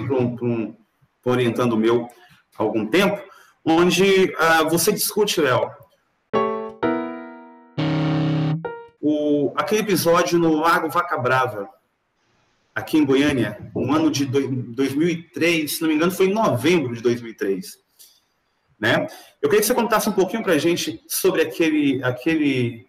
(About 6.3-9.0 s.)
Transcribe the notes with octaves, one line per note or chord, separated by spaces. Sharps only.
A3 G4 C#5
B3 E4 A#4
D#3 C#4
A#4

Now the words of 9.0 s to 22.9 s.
aquele episódio no Lago Vaca Brava, aqui em Goiânia, no ano de 2003, se não me engano, foi em novembro de 2003. Né? Eu queria que você contasse um pouquinho para a gente sobre aquele, aquele